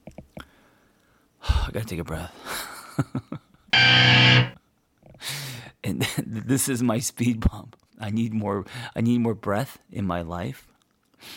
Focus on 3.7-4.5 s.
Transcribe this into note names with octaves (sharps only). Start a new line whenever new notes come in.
B1 G5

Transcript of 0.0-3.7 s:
I gotta take a breath.